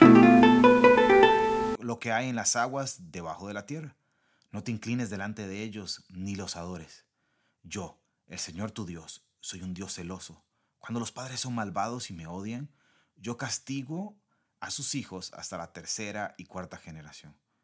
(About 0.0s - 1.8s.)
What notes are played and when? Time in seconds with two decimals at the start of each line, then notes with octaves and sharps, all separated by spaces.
0.02 B2 A3 E4
0.15 G4
0.23 F4
0.43 A4
0.64 B4
0.84 B4
0.97 A4
1.10 G4
1.23 A4